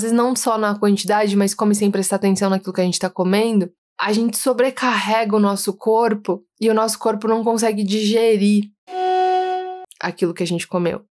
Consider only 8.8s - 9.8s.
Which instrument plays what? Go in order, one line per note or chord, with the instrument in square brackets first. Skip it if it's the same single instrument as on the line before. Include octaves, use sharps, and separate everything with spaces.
[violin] F#4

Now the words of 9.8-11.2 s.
aquilo que a gente comeu.